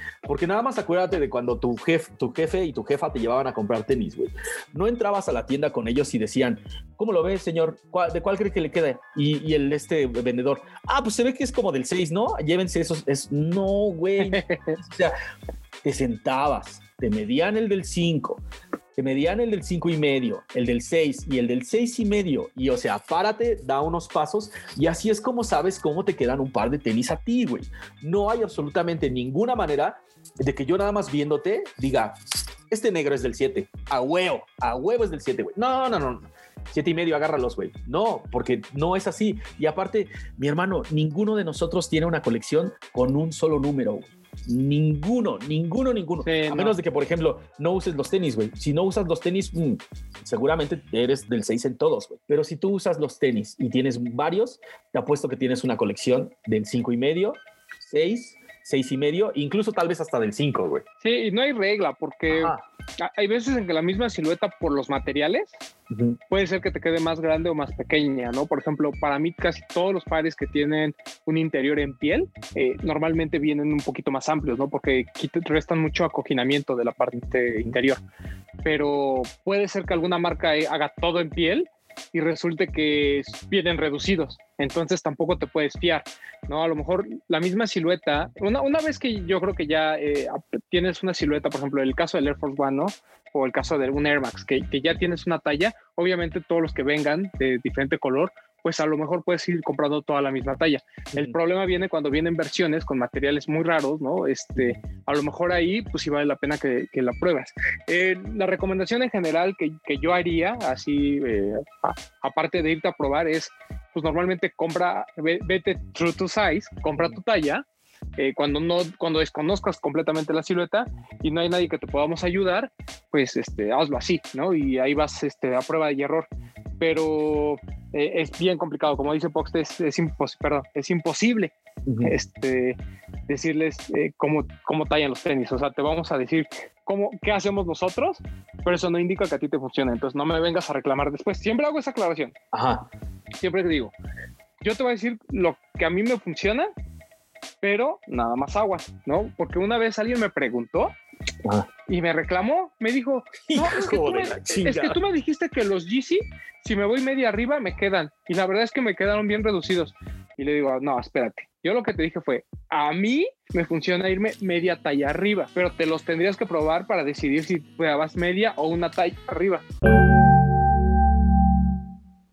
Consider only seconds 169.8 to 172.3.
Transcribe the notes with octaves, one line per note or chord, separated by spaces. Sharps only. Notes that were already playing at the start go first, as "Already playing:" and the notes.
C#2 F#3 A3 G5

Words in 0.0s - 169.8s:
porque nada más acuérdate de cuando tu, jefe, tu jefe y tu jefa te llevaban a comprar tenis, güey. No entrabas a la tienda con ellos y decían, ¿cómo lo ves, señor? ¿De cuál cree que le quede? Y, y el este vendedor, ah, pues se ve que es como del 6, ¿no? Llévense esos. Es, no, güey. o sea, te sentabas, te medían el del 5, te medían el del 5 y medio, el del 6 y el del 6 y medio. Y o sea, párate, da unos pasos y así es como sabes cómo te quedan un par de tenis a ti, güey. No hay absolutamente ninguna manera de que yo nada más viéndote diga, este negro es del 7, a huevo, a huevo es del 7, güey. No, no, no, no siete y medio, agárralos, güey. No, porque no es así. Y aparte, mi hermano, ninguno de nosotros tiene una colección con un solo número. Ninguno, ninguno, ninguno. a menos de que, por ejemplo, no uses los tenis, güey. Si no usas los tenis, mm, seguramente eres del 6 en todos, güey. Pero si tú usas los tenis y tienes varios, te apuesto que tienes una colección del cinco y medio, 6 seis y medio, incluso tal vez hasta del 5, güey. Sí, y no hay regla, porque hay veces en que la misma silueta por los materiales puede ser que te quede más grande o más pequeña, ¿no? Por ejemplo, para mí casi todos los pares que tienen un interior en piel eh, normalmente vienen un poquito más amplios, ¿no? Porque restan mucho acoginamiento de la parte interior. Pero puede ser que alguna marca haga todo en piel y resulte que vienen reducidos. Entonces tampoco te puedes fiar, ¿no? A lo mejor la misma silueta, una, una vez que yo creo que ya eh, tienes una silueta, por ejemplo, el caso del Air Force One, ¿no? O el caso de un Air Max, que, que ya tienes una talla, obviamente todos los que vengan de diferente color pues a lo mejor puedes ir comprando toda la misma talla. El problema viene cuando vienen versiones con materiales muy raros, ¿no? Este, a lo mejor ahí, pues sí vale la pena que, la pruebas. Eh, la recomendación en general que, yo haría, así, eh, aparte de irte a probar, es, pues normalmente compra, vete true to size, compra tu talla, eh, cuando no cuando desconozcas completamente la silueta y no hay nadie que te podamos ayudar pues este hazlo así no y ahí vas este a prueba y error pero eh, es bien complicado. Como dice Pox, es, es, perdón, es imposible este, decirles eh, cómo, cómo tallan los tenis. O sea, te vamos a decir cómo, qué hacemos nosotros, pero eso no indica que a ti te funcione. Entonces no me vengas a reclamar después. Siempre hago esa aclaración. Ajá. Siempre te digo, yo te voy a decir lo que a mí me funciona, pero nada más agua, ¿no? Porque una vez alguien me preguntó y me reclamó, me dijo, no, es que, tú me, es que, tú me, dijiste que los GC, si me voy media arriba, me quedan. Y la verdad es que me quedaron bien reducidos. Y le digo, no, espérate. Yo lo que te dije fue, a mí me funciona irme media talla arriba, pero te los tendrías que probar para decidir si vas media o una talla arriba.